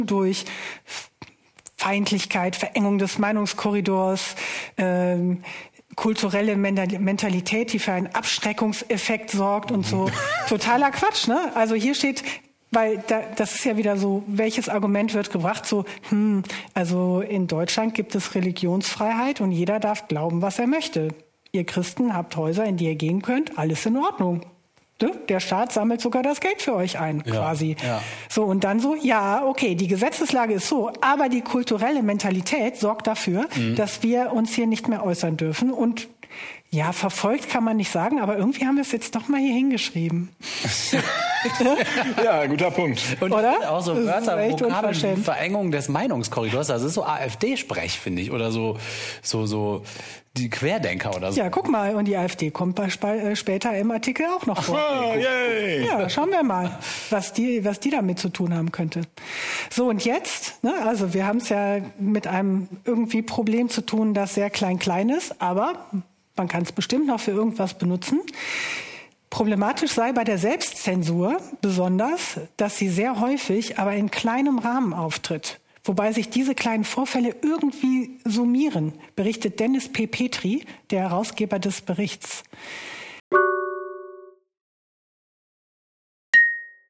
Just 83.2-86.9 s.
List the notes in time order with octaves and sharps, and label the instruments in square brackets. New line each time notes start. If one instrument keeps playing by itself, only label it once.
[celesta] F#4 G4 D5 C#6 D6 F#6
[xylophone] A#6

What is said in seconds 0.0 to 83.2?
durch Feindlichkeit, Verengung des Meinungskorridors, ähm, kulturelle Mentalität, die für einen Abschreckungseffekt sorgt und so. Totaler Quatsch, ne? Also hier steht, weil da, das ist ja wieder so, welches Argument wird gebracht? So, hm, also in Deutschland gibt es Religionsfreiheit und jeder darf glauben, was er möchte. Ihr Christen habt Häuser, in die ihr gehen könnt, alles in Ordnung. Ne? Der Staat sammelt sogar das Geld für euch ein, ja, quasi. Ja. So, und dann so, ja, okay, die Gesetzeslage ist so, aber die kulturelle Mentalität sorgt dafür, mhm. dass wir uns hier nicht mehr äußern dürfen. Und ja, verfolgt kann man nicht sagen, aber irgendwie haben wir es jetzt doch mal hier hingeschrieben. ja, guter Punkt. Und Oder? auch so Wörter, Vokabeln, Verengung des Meinungskorridors, das ist so AfD-Sprech, finde ich, oder so, so, so, die Querdenker oder so. Ja, guck mal, und die AfD kommt bei, äh, später im Artikel auch noch vor. Oh, yay. Ja, schauen wir mal, was die, was die damit zu tun haben könnte. So, und jetzt, ne, also wir haben es ja mit einem irgendwie Problem zu tun, das sehr klein-klein ist, aber man kann es bestimmt noch für irgendwas benutzen. Problematisch sei bei der Selbstzensur besonders, dass sie sehr häufig, aber in kleinem Rahmen auftritt. Wobei sich diese kleinen Vorfälle irgendwie summieren, berichtet Dennis P. Petri, der Herausgeber des Berichts.